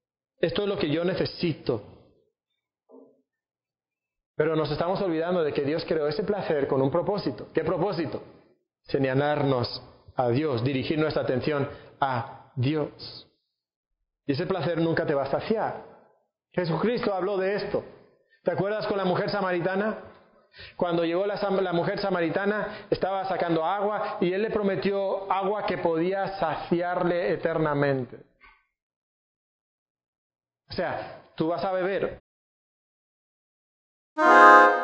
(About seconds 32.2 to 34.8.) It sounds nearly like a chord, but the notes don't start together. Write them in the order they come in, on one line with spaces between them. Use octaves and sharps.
D#4 F4 B3 G#4 C5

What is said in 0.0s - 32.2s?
Esto es lo que yo necesito. Pero nos estamos olvidando de que Dios creó ese placer con un propósito. ¿Qué propósito? Señalarnos a Dios, dirigir nuestra atención a Dios. Y ese placer nunca te va a saciar. Jesucristo habló de esto. ¿Te acuerdas con la mujer samaritana? Cuando llegó la, la, mujer samaritana, estaba sacando agua y él le prometió agua que podía saciarle eternamente. O sea, Tú vas a beber.